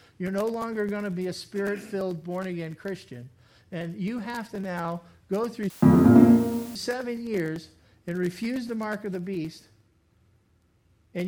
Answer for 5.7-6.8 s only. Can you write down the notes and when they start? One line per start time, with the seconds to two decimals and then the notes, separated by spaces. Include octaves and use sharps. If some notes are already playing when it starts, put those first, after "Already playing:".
5.82 F2
5.93 C3
6.05 A#2
6.16 A#3